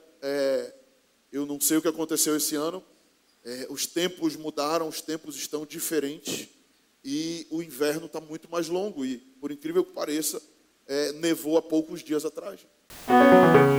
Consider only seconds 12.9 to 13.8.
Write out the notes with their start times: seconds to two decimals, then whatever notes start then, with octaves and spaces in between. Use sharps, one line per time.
13.09 B3 F#4
13.20 C#4
13.32 F#3
13.43 E3
13.54 C#3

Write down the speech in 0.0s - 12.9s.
é, eu não sei o que aconteceu esse ano. É, os tempos mudaram, os tempos estão diferentes e o inverno está muito mais longo. E, por incrível que pareça, é, nevou há poucos dias atrás.